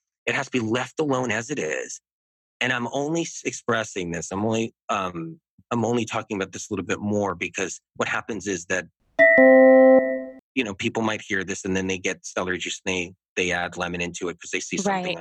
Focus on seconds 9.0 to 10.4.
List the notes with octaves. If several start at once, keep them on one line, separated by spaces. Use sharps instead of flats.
E5 A#6 B6
C4